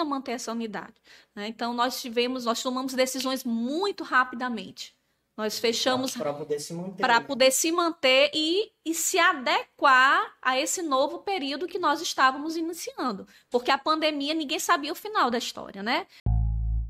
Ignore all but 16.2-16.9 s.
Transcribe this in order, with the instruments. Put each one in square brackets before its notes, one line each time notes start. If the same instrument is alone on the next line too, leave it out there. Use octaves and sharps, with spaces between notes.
[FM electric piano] A1